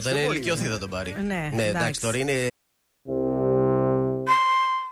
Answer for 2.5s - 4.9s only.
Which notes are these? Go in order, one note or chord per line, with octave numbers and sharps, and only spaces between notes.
C2 C3
C6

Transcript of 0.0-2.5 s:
Όταν είναι ηλικιωθεί θα τον πάρει. Ναι, εντάξει. εντάξει. τώρα είναι